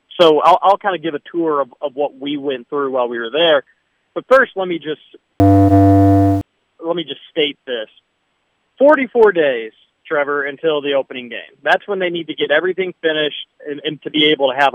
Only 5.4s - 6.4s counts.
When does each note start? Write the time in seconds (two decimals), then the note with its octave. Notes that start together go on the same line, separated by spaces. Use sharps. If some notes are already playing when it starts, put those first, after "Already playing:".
Already playing: G2
5.70 G2